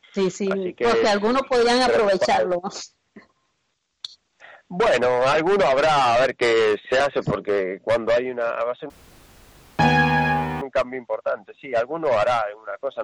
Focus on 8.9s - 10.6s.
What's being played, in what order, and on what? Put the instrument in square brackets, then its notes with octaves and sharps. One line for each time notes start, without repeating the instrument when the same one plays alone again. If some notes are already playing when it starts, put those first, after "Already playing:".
[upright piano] D#2 B3 [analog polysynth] G#5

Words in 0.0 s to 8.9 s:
Sí, sí, porque algunos podrían aprovecharlo. Bueno, alguno habrá a ver qué se hace porque cuando hay una va a ser